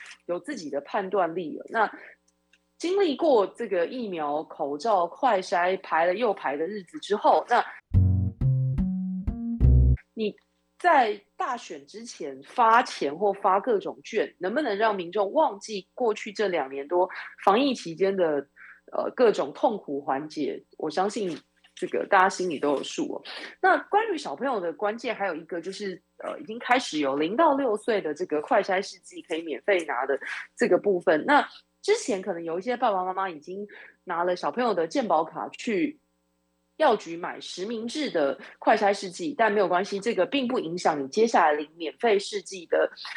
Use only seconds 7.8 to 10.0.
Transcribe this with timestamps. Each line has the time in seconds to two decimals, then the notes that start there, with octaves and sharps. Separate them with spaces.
7.94 F#2 A#2
8.41 C3
8.78 F#3
9.27 A#3
9.60 C2 B2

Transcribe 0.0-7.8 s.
有自己的判断力了。那经历过这个疫苗、口罩、快筛排了又排的日子之后，那